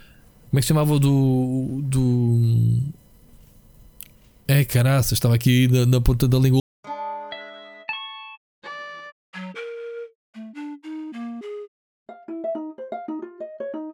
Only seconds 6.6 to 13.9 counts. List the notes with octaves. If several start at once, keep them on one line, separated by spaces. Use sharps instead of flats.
G#3 D4
E5
A5 C#6
D5
F#3
A#4
A3
D4
D#4
A#3
G#4
F5
E4
E5
D#4
C5
F5
D#4
F4
D#5
C#5
D#4